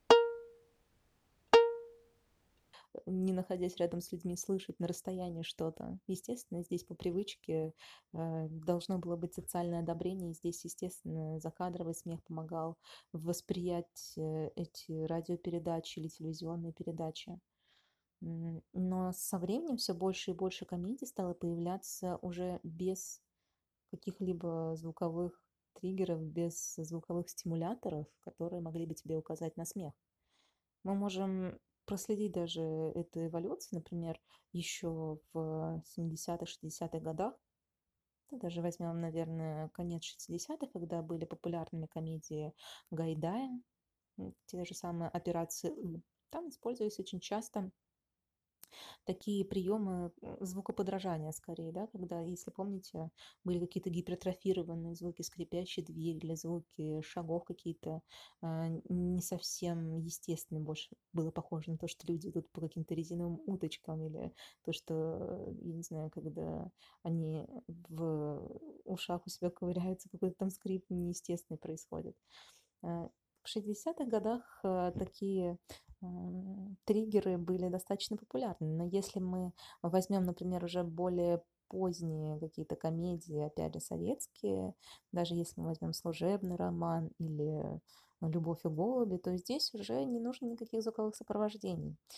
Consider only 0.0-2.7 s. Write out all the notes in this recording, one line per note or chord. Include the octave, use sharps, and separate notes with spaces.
A#4
A#4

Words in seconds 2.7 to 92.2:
э, не находясь рядом с людьми, слышать на расстоянии что-то. Естественно, здесь по привычке должно было быть социальное одобрение, и здесь, естественно, закадровый смех помогал восприять эти радиопередачи или телевизионные передачи. Но со временем все больше и больше комедий стало появляться уже без каких-либо звуковых триггеров, без звуковых стимуляторов, которые могли бы тебе указать на смех. Мы можем проследить даже эту эволюцию, например, еще в 70-х, 60-х годах. Ну, даже возьмем, наверное, конец 60-х, когда были популярными комедии Гайдая, те же самые операции Там использовались очень часто такие приемы звукоподражания скорее, да, когда, если помните, были какие-то гипертрофированные звуки скрипящей двери или звуки шагов какие-то а, не совсем естественные, больше было похоже на то, что люди идут по каким-то резиновым уточкам или то, что, я не знаю, когда они в ушах у себя ковыряются, какой-то там скрип неестественный происходит. В 60-х годах а, такие триггеры были достаточно популярны. Но если мы возьмем, например, уже более поздние какие-то комедии, опять же, советские, даже если мы возьмем служебный роман или «Любовь и голуби», то здесь уже не нужно никаких звуковых сопровождений.